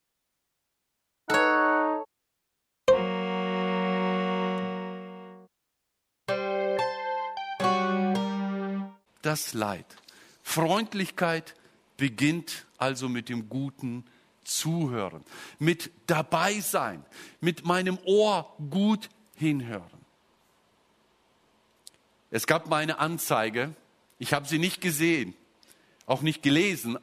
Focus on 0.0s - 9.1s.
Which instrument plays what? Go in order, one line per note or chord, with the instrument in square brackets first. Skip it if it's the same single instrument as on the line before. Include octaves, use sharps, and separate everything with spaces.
[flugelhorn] D#4 [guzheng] A4 C#5 [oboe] F#5
[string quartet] F#3 A#3 F#4 [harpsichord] C5
[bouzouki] G3 [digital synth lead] C5
[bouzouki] A5
[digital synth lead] G5
[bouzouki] F#3 C#4 F#4 [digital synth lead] G3
[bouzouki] A#4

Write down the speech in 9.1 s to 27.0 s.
das Leid? Freundlichkeit beginnt also mit dem guten Zuhören, mit dabei sein, mit meinem Ohr gut hinhören. Es gab mal eine Anzeige, ich habe sie nicht gesehen, auch nicht gelesen,